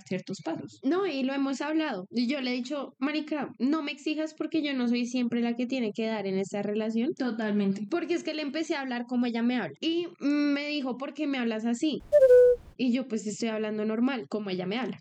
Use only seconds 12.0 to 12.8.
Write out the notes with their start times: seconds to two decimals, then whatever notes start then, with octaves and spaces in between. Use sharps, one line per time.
12.13 D5
12.21 C5
12.28 B4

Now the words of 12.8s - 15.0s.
Y yo pues estoy hablando normal, como ella me habla.